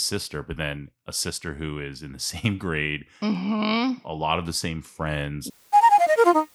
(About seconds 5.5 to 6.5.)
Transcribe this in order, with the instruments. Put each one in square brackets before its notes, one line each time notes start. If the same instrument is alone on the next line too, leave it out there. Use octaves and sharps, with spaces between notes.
[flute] G#5
A#5
G#5
F5
D#5
A#4
F4
D#4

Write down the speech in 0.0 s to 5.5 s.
sister, but then a sister who is in the same grade, Mm-hmm. a lot of the same friends,